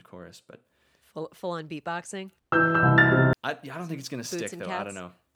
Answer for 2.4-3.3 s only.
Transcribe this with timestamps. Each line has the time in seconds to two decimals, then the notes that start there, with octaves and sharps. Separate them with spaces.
2.52 E3 E6 G6
2.74 E6 G6
2.82 C2
2.98 F6 A6
3.12 C3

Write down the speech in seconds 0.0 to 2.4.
chorus. But Full, full on beatboxing.